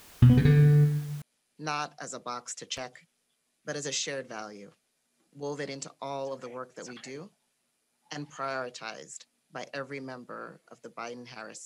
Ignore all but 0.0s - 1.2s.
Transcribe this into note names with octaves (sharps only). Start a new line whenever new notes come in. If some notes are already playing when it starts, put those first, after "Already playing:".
B2
B3
C#3
D3